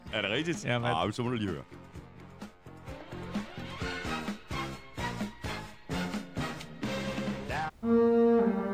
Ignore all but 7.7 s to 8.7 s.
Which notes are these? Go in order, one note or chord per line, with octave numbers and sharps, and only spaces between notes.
A#3
G3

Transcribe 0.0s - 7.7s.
Er det rigtigt? Ja, men... Ah, så må du lige høre.